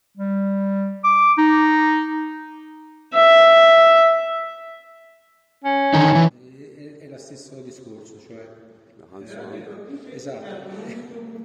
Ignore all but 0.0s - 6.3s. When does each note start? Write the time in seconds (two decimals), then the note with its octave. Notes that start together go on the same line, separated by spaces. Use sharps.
0.17 G3
1.04 D6
1.38 D#4
3.14 E5
5.64 C#4
5.94 D3 D#3 D#4
6.15 E3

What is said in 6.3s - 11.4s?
è, è lo stesso discorso, cioè eh, esatto.